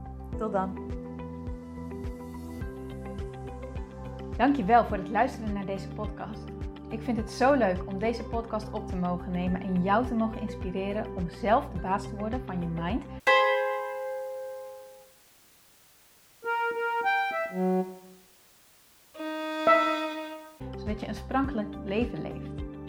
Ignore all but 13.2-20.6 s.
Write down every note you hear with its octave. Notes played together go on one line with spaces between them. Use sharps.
G#4 C5 B5
A#4
A#4
G5
E5
F#3
D#4
E5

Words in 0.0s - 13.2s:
Tot dan. Dankjewel voor het luisteren naar deze podcast. Ik vind het zo leuk om deze podcast op te mogen nemen en jou te mogen inspireren om zelf de baas te worden van je mind,